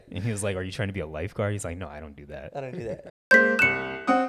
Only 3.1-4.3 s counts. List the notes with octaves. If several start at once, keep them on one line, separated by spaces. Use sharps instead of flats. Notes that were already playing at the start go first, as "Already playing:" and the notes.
G#3 A#3 C5 G6 B6
C2 F#6 C#7 E7
C4 F#5 D#6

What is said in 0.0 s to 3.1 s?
And he was like, "Are you trying to be a lifeguard?" He's like, "No, I don't do that." I don't do that.